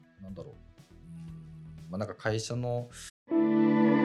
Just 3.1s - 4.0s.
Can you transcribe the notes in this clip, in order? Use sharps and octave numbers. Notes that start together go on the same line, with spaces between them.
D3 A3 D4 E4 B4